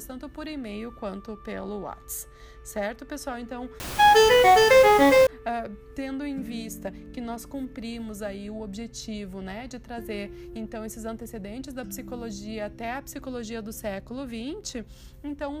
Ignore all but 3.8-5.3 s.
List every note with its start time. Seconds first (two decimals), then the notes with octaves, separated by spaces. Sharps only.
3.99 G#5
4.15 A4
4.30 B4
4.44 F#4
4.56 A4
4.70 C5
4.83 G#4
4.98 C#4
5.11 C5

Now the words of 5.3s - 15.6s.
uh, tendo em vista que nós cumprimos aí o objetivo, né, de trazer então esses antecedentes da psicologia até a psicologia do século XX, então